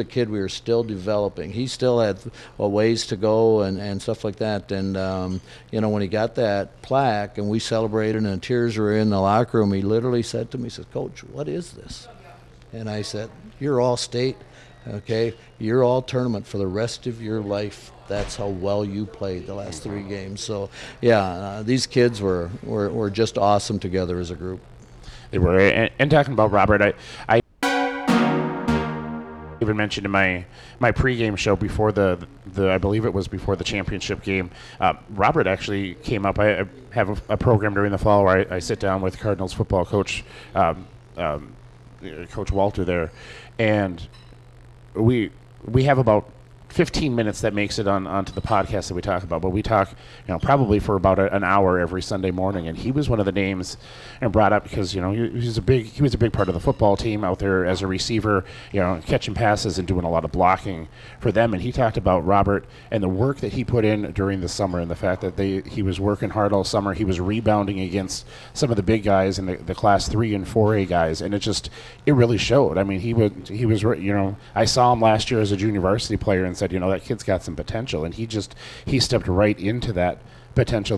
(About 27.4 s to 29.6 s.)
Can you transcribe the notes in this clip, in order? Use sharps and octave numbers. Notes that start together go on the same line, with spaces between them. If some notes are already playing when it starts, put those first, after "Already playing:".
C#4 B4 F#5 G5
D#3 F#3 A#3 B3 C#4 D#4
D#2 A#3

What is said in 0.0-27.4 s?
kid we were still developing. He still had a ways to go and, and stuff like that. And um, you know when he got that plaque and we celebrated and tears were in the locker room, he literally said to me, he said, "Coach, what is this?" And I said, You're all state, okay? You're all tournament for the rest of your life. That's how well you played the last three games. So, yeah, uh, these kids were, were, were just awesome together as a group. They were, and, and talking about Robert, I, I